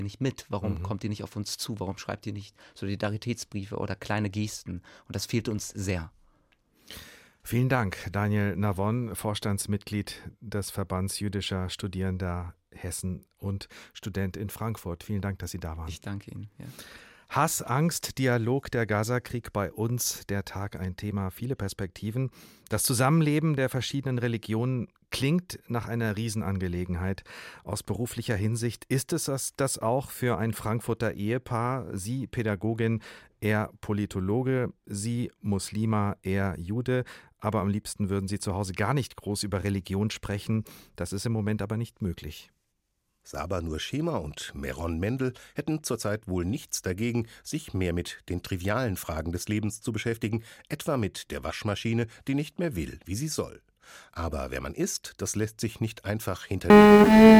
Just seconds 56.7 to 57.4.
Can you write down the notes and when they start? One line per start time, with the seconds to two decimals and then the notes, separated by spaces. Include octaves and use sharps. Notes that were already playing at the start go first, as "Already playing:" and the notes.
Already playing: G#3
57.08 A3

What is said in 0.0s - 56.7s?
ihr nicht mit? Warum mhm. kommt ihr nicht auf uns zu? Warum schreibt ihr nicht Solidaritätsbriefe oder kleine Gesten? Und das fehlt uns sehr. Vielen Dank, Daniel Navon, Vorstandsmitglied des Verbands jüdischer Studierender Hessen und Student in Frankfurt. Vielen Dank, dass Sie da waren. Ich danke Ihnen. Ja. Hass, Angst, Dialog, der Gazakrieg bei uns, der Tag ein Thema, viele Perspektiven. Das Zusammenleben der verschiedenen Religionen klingt nach einer Riesenangelegenheit. Aus beruflicher Hinsicht ist es das, das auch für ein Frankfurter Ehepaar. Sie Pädagogin, er Politologe, sie Muslima, er Jude. Aber am liebsten würden sie zu Hause gar nicht groß über Religion sprechen. Das ist im Moment aber nicht möglich. Saba Nur Schema und Meron Mendel hätten zurzeit wohl nichts dagegen, sich mehr mit den trivialen Fragen des Lebens zu beschäftigen, etwa mit der Waschmaschine, die nicht mehr will, wie sie soll. Aber wer man ist, das lässt sich nicht einfach hinter